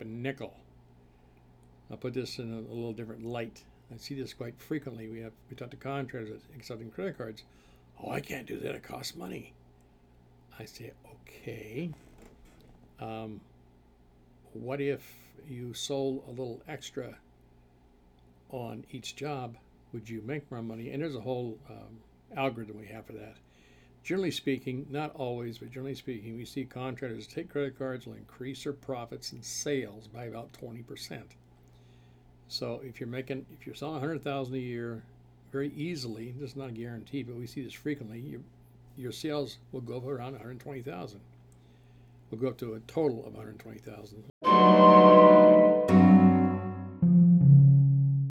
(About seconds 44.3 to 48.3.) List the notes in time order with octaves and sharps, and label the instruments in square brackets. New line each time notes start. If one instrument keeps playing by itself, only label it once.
[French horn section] D2 D#4 B4 [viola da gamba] F#3 G3 A3 [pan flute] C6
[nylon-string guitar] G2 F#3 C4 C#5
[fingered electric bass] F3
C#3